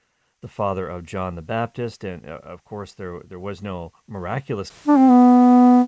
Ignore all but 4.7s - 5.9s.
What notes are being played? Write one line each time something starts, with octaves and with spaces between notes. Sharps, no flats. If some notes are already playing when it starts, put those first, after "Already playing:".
D4
C4
B3